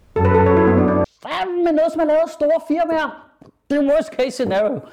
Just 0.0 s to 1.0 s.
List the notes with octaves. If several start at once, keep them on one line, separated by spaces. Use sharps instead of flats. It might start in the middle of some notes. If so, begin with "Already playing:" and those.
F#2 A4
B4
A4
F#2 C#5
E4
B3
D4
D4